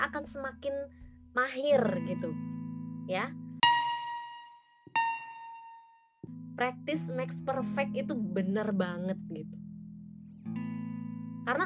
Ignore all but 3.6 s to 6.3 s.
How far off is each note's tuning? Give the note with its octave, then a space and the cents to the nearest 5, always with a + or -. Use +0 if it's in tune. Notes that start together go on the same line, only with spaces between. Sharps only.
A#5 +30
A#5 -30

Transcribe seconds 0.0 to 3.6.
akan semakin mahir gitu. Ya?